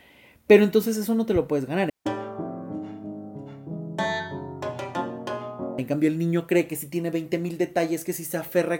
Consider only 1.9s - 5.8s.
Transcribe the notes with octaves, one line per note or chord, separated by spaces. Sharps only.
A2 G3
F3 A3 C4 E4
G#2
D#3 G#3
C#3
E3 G#3
F#2 A3
C#3 F#3
B2 G#3
G3
F3 F#3 A#3 C#4
B2 G#3
F#3 A#3 C#4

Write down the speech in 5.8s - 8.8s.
En cambio, el niño cree que si tiene 20 mil detalles, que si se aferra,